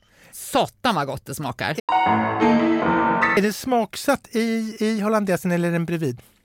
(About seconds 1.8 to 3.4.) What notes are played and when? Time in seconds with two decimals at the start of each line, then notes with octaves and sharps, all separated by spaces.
1.89 F#5 A#5
2.06 A1 A3
2.40 D#3 A#3 D#4 A4
2.59 E4
2.82 F#1 E2
3.22 D#6 E6 A6 B6 C#7